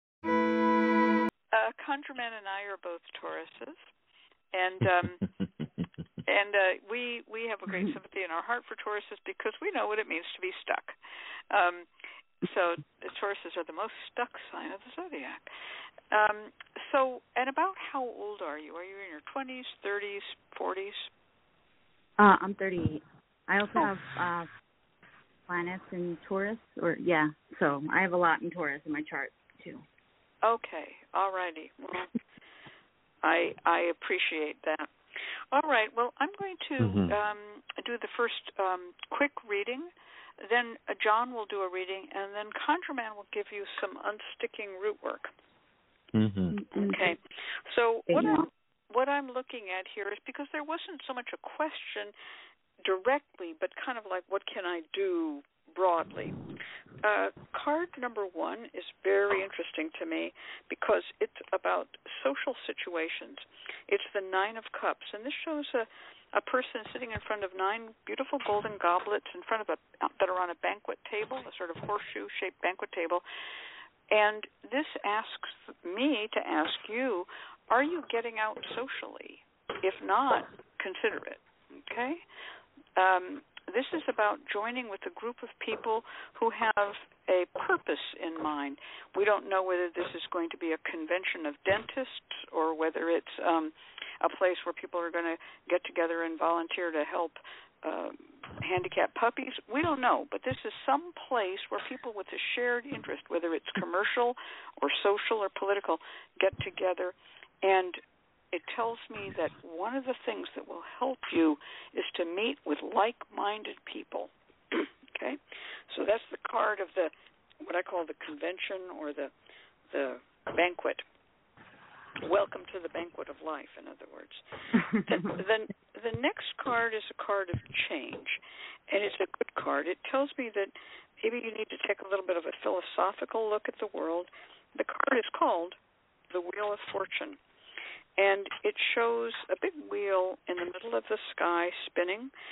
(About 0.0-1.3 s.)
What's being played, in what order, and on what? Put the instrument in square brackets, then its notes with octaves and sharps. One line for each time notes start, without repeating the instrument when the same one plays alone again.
[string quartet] A3 E4 B4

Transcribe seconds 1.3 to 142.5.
uh, ConjureMan and I are both Tauruses, and um, and uh, we we have a great sympathy in our heart for Tauruses because we know what it means to be stuck. Um, so Tauruses are the most stuck sign of the zodiac. Um, so, and about how old are you? Are you in your twenties, thirties, forties? Uh, I'm 38. I also Oh. have uh, planets in Taurus, or yeah, so I have a lot in Taurus in my chart too. Okay, all righty. Well, I I appreciate that. All right. Well, I'm going to Mhm. um, do the first um, quick reading. Then uh, Jon will do a reading, and then ConjureMan will give you some unsticking root work. Mhm. Okay. So what. I'm what I'm looking at here is because there wasn't so much a question directly, but kind of like what can I do broadly. Uh, card number one is very interesting to me because it's about social situations. It's the Nine of Cups, and this shows a a person sitting in front of nine beautiful golden goblets in front of a that are on a banquet table, a sort of horseshoe-shaped banquet table. And this asks me to ask you, are you getting out socially? If not, consider it. Okay? Um, this is about joining with a group of people who have a purpose in mind. We don't know whether this is going to be a convention of dentists or whether it's um, a place where people are going to get together and volunteer to help uh, handicapped puppies. We don't know, but this is some place where people with a shared interest, whether it's commercial or social or political, get together. And it tells me that one of the things that will help you is to meet with like-minded people. okay, so that's the card of the what I call the convention or the the banquet. Welcome to the banquet of life, in other words. the, the, the next card is a card of change, and it's a good card. It tells me that maybe you need to take a little bit of a philosophical look at the world. The card is called the Wheel of Fortune. And it shows a big wheel in the middle of the sky spinning,